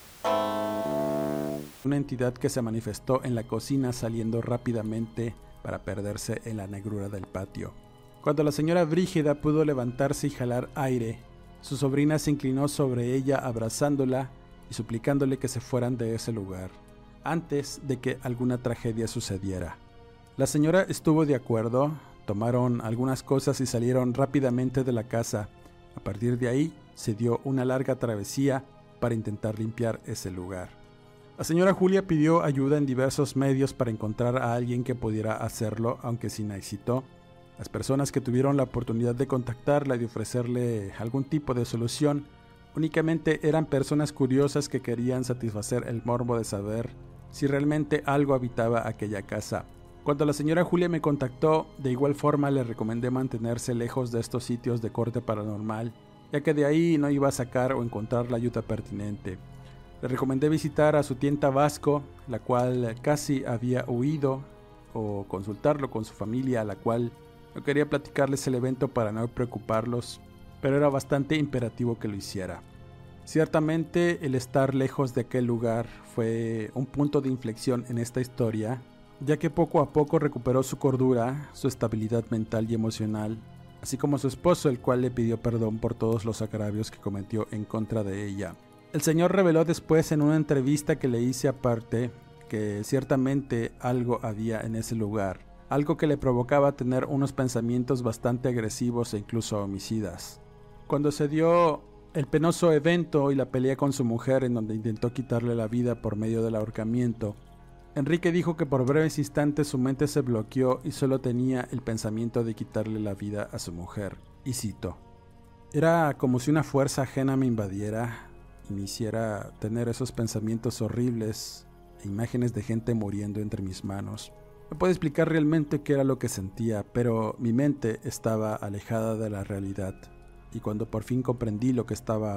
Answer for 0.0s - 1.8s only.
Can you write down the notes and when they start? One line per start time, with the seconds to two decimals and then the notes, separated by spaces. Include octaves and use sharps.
0.25 G#2 A3 B3 C4 E5
0.84 D2